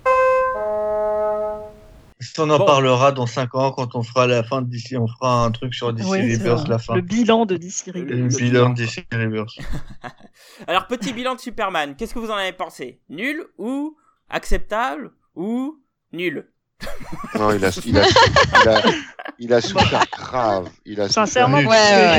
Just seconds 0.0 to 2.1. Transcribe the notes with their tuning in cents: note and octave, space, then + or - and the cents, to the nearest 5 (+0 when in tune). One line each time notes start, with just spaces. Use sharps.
C5 -15
G#3 +35